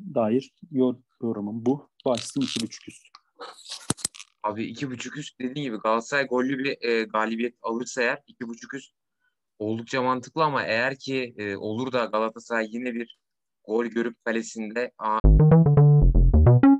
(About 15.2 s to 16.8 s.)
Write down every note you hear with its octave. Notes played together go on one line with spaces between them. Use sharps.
G#1
D#3
E3
D3
D3
F1
F1
D#2
B2
C#4